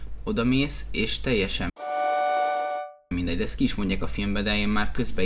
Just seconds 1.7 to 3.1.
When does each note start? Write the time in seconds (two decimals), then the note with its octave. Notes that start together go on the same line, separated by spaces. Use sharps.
1.83 D5 F#5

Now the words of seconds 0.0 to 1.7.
odamész, és teljesen